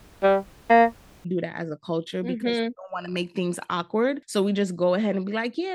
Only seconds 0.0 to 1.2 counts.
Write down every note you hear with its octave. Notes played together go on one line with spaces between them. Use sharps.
G3
A#3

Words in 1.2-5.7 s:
do that as a culture because mm-hmm. we don't want to make things awkward. So we just go ahead and be like, yeah,